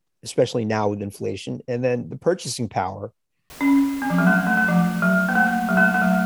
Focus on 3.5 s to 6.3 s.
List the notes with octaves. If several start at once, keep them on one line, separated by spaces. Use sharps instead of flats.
C#4
C4
F3
F#3
A3
A3
A3
F3
F#3
A#3
A3
F#3
A3
A3
F#3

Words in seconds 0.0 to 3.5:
especially now with inflation. And then the purchasing power